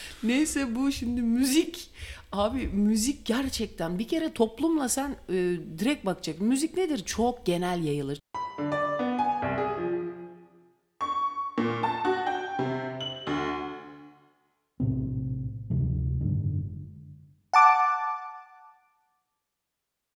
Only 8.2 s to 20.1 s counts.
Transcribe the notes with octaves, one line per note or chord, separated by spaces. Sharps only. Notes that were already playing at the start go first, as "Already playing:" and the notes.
B5
D3
D5
B3
G#5
C2
G#4
F3
C#6
A#2
A5
F#4
G5
C3
F#7
D2
A#1 A2 C3 C4
D2 G2 C3 F3
F#1 G#2 D3
F#5 A5 D6